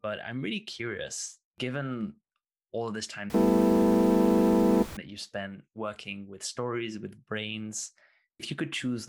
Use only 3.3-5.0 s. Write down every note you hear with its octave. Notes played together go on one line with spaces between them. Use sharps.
G3 A3 B3 E4